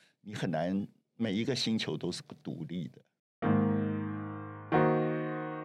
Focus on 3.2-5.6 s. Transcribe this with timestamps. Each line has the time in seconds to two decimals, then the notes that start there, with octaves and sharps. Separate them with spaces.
3.42 G#2 D#3 A#3
4.72 D#3 A#3 D#4 F#4 C5